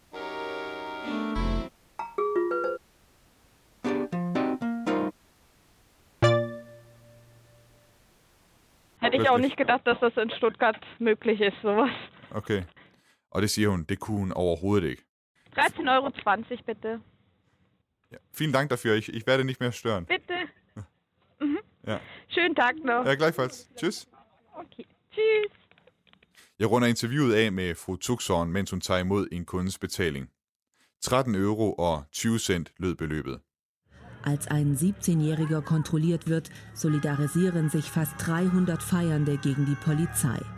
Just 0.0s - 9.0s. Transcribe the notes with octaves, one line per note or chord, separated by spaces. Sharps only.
F#2 D#4 G4 A#4 C#5
A3 B3 D4
F1 E2 F#3 C4 E4
A#5
G#4
F4
B4
C5
B3 D4 G4 G#4 D5
F3
C4 D#4 F#4 G4 D5 D#5
A#3
G3 A3 D#4 F4 A#4 C5
A#2 D5 A6